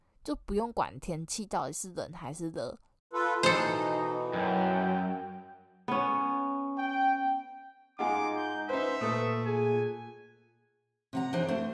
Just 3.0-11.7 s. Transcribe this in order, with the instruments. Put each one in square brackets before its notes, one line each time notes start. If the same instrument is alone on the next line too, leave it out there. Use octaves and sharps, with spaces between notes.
[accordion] F4 A4 B4
[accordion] B2 E3 [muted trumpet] D#4 [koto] A4 C5
[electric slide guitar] F#2 [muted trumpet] G5
[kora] B3 C#4
[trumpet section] G5
[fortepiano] G#2 G#3 F4 [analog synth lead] D#4 [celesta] F#5 G#5 [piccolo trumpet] D6
[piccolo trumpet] G6
[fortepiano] D#4 B4 [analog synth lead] C5 [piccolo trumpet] E5
[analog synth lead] A#2 [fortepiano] A3 A4 B4 [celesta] D#6
[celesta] G#4 [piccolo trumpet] G#5
[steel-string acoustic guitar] C3 F#5 A#5
E3 D4 D#4 G#4 C5
A3 C5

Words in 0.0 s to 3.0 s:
就不用管天气到底是冷还是热，